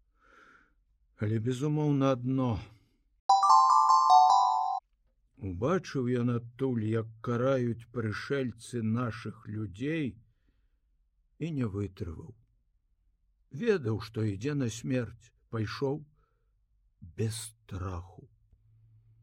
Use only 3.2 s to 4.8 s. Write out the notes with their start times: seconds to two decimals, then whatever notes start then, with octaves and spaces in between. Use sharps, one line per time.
3.29 G5 B5
3.43 D6
3.49 A5 C6
3.70 B5 D6
3.89 A5 C6
4.10 F#5 A5
4.30 G5 B5